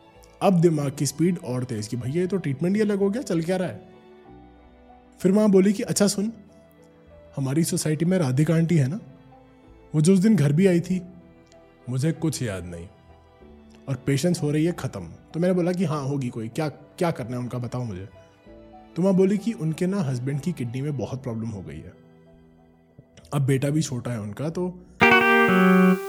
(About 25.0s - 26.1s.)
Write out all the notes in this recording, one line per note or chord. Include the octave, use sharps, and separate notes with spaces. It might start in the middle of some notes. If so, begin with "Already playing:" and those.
A#3 G4
F#4
G4
F#3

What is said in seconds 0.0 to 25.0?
अब दिमाग की स्पीड और तेज की, भैया, ये तो ट्रीटमेंट ही अलग हो गया, चल क्या रहा है? फिर माँ बोली कि अच्छा सुन, हमारी सोसाइटी में राधिका आंटी है ना, वो जो उस दिन घर भी आई थी, मुझे कुछ याद नहीं और पेशेंस हो रही है ख़त्म। तो मैंने बोला कि हाँ होगी कोई, क्या क्या करना है उनका, बताओ मुझे। तो माँ बोली कि, उनके ना हस्बैंड की किडनी में बहुत प्रॉब्लम हो गई है। अब बेटा भी छोटा है उनका तो